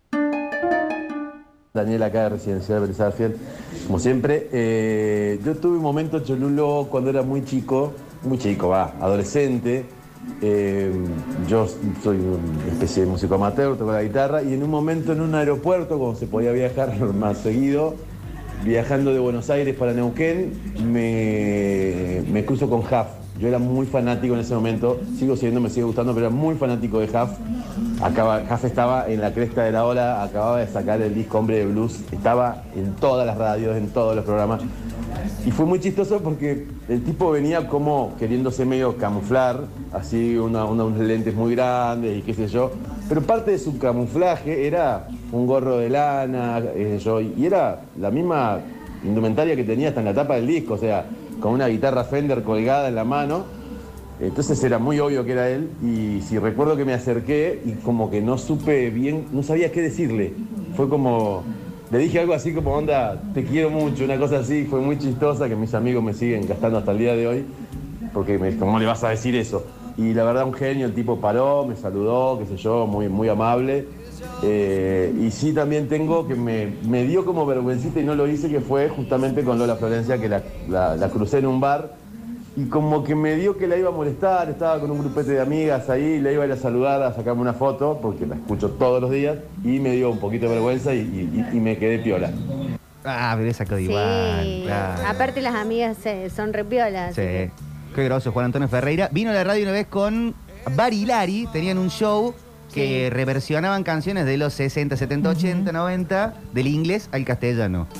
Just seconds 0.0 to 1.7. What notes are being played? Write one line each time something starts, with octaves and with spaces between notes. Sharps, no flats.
D4
G#5
D5
F4
D#4 D5
G#5
D4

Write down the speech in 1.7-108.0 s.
Daniel acá de Residencial Belisario Fiel. Como siempre, eh, yo tuve un momento cholulo cuando era muy chico, muy chico, va, adolescente. Eh, yo soy una especie de músico amateur, toco la guitarra y en un momento en un aeropuerto, cuando se podía viajar más seguido, viajando de Buenos Aires para Neuquén, me, me cruzo con Huff. Yo era muy fanático en ese momento, sigo siendo, me sigue gustando, pero era muy fanático de Huff. Acaba, estaba en la cresta de la ola, acababa de sacar el disco Hombre de Blues, estaba en todas las radios, en todos los programas. Y fue muy chistoso porque el tipo venía como queriéndose medio camuflar, así una, unos lentes muy grandes y qué sé yo. Pero parte de su camuflaje era un gorro de lana, y era la misma indumentaria que tenía hasta en la tapa del disco, o sea, con una guitarra Fender colgada en la mano. Entonces era muy obvio que era él y si recuerdo que me acerqué y como que no supe bien, no sabía qué decirle. Fue como, le dije algo así como onda, te quiero mucho, una cosa así, fue muy chistosa que mis amigos me siguen gastando hasta el día de hoy, porque me ¿cómo le vas a decir eso? Y la verdad un genio, el tipo paró, me saludó, qué sé yo, muy, muy amable. Eh, y sí también tengo que me, me dio como vergüencita y no lo hice, que fue justamente con Lola Florencia, que la- la crucé en un bar y como que me dio que la iba a molestar, estaba con un grupete de amigas ahí, la iba a ir a saludar, a sacarme una foto, porque la escucho todos los días, y me dio un poquito de vergüenza y, y- y- y me quedé piola. Ah, pero esa quedó Sí. igual. claro. Aparte las amigas eh, son repiolas. Sí. Qué groso, Juan Antonio Ferreira. Vino a la radio una vez con Barilari, tenían un show que reversionaban canciones de los 60, 70, 80, 90, del inglés al castellano.